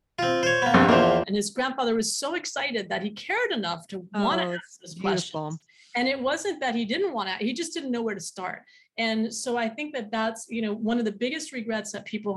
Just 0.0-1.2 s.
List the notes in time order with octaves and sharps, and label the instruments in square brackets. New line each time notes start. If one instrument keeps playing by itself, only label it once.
[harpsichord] C4 F4
C5 C#5
A#3 B3
[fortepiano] A#1 G2 C4
[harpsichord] E2 F3 [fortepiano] A#3 C5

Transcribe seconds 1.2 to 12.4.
And his grandfather was so excited that he cared enough to oh, want to ask those questions. And it wasn't that he didn't want to, he just didn't know where to start. And so I think that that's, you know, one of the biggest regrets that people